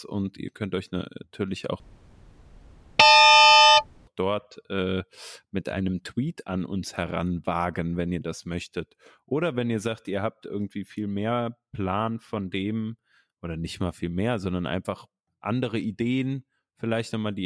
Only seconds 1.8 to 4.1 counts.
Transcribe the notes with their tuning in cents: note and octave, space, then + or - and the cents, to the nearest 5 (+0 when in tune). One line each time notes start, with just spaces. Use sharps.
D#5 -35 A5 +0